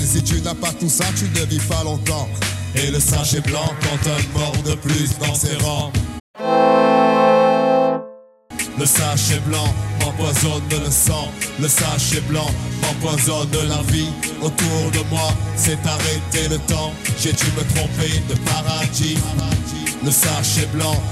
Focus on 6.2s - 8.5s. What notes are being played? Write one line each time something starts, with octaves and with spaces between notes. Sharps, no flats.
E3 A3 C4 C5